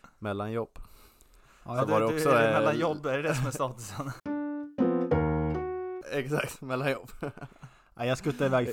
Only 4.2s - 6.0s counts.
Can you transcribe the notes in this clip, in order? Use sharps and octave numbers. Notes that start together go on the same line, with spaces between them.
D4
F3 B3 C4
D#2 A#4
F#4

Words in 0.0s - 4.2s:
mellanjobb. Ja, Så du, var det du också, är eh, mellan jobb, är det det som är statusen?